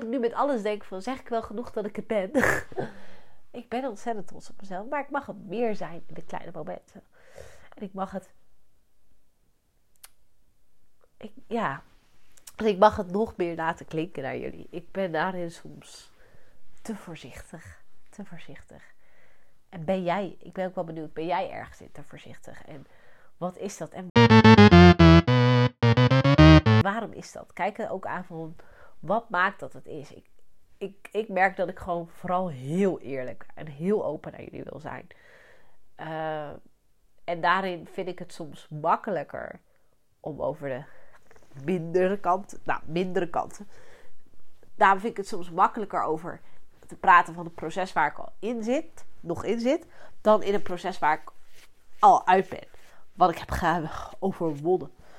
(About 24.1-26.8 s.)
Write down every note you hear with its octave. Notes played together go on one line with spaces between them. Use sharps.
A#2 A#3
A2 A3
A2 A3
G#2 G#3
F2 F3
E2 E3
B2
A#2
B2
C3
C#3
D#2 D#3
A2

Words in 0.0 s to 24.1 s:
ik nu met alles denk van, zeg ik wel genoeg dat ik het ben? ik ben ontzettend trots op mezelf, maar ik mag het meer zijn in de kleine momenten. En ik mag het, ik, ja, ik mag het nog meer laten klinken naar jullie. Ik ben daarin soms te voorzichtig te voorzichtig? En ben jij, ik ben ook wel benieuwd, ben jij ergens in te voorzichtig? En wat is dat en